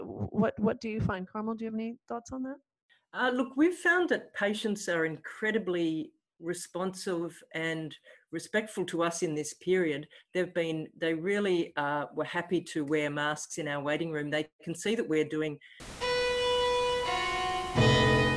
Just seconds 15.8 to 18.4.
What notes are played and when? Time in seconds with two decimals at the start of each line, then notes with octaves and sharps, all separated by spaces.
16.01 B4
17.05 F4 F#4
17.75 F1 A#1 B4 D#5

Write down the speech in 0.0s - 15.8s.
What What do you find, Carmel? Do you have any thoughts on that? Uh, look, we've found that patients are incredibly responsive and respectful to us in this period. They've been, they really uh, were happy to wear masks in our waiting room. They can see that we're doing